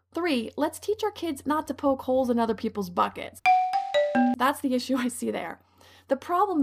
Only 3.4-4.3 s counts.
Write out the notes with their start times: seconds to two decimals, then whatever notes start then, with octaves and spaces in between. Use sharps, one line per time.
3.46 F#5
3.73 G5
3.94 D5
4.15 B3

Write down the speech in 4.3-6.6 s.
That's the issue I see there. The problem